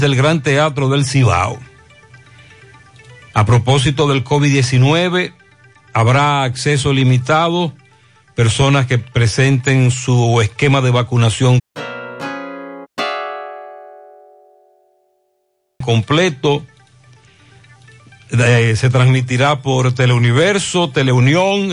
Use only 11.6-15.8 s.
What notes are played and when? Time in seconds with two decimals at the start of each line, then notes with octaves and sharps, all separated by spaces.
11.76 B2 F#3 A#3 A#4 E5
12.20 F3 C#4 G#4 B4
12.98 F#4 G#4 D5 E5 F5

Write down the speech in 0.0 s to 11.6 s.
del Gran Teatro del Cibao. A propósito del COVID-19, habrá acceso limitado, personas que presenten su esquema de vacunación